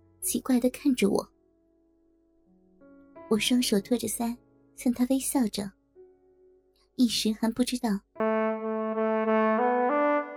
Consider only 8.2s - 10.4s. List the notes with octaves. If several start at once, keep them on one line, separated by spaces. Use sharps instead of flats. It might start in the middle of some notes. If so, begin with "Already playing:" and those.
Already playing: A3
A3
A3
A3
B3
D4